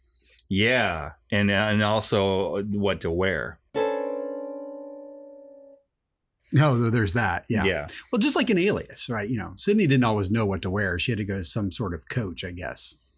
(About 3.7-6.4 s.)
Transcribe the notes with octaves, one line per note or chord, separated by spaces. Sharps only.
C#4 D4 A4 B4 C5 G#5